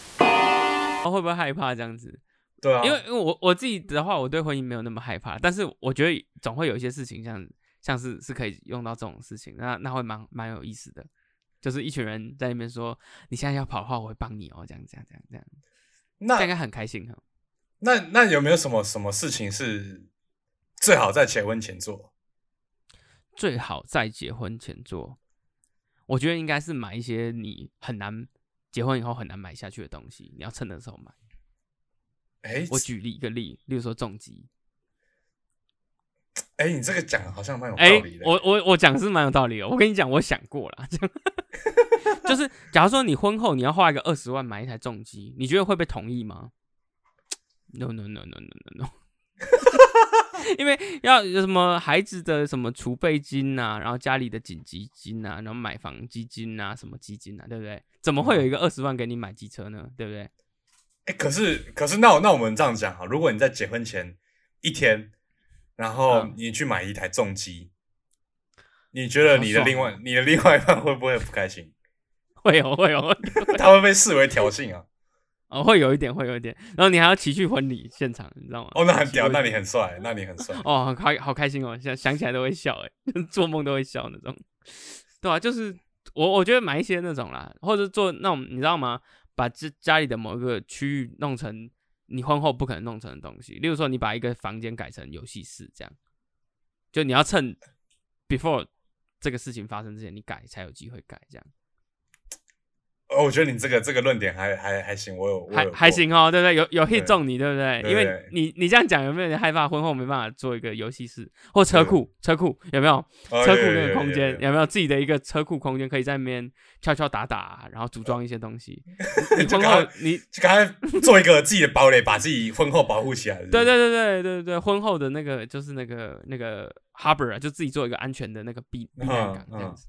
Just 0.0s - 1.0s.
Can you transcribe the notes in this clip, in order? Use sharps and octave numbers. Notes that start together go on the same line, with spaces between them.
C#4 D4 G4 F#5 A#5 C6 D#6